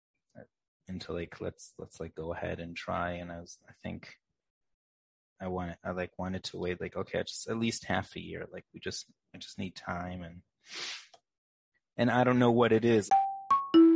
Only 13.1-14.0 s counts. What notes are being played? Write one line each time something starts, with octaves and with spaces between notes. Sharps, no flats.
G5
C#6
E4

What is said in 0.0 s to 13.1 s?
into like let's let's like go ahead and try. And I was I think I want I like wanted to wait like okay, just at least half a year. Like we just I just need time and and I don't know what it is.